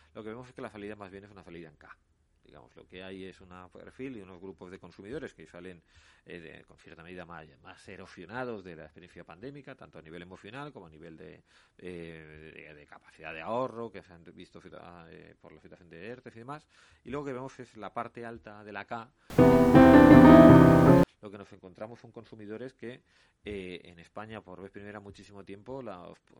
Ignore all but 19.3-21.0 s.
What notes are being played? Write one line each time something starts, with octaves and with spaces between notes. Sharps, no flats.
E2 C3 E3 B3
E2 C3 E3 C4
D4
E2 C3 E3 D4
D#4
E4
E2 C3 E3
C#3 F3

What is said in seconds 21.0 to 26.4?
lo que nos encontramos son consumidores que eh, en España por vez primera muchísimo tiempo la,